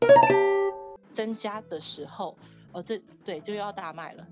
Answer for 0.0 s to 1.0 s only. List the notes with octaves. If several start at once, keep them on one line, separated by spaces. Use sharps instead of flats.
A#4
C#5
A#5
A5
G4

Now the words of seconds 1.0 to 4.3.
增加的时候，哦，这对就要大卖了。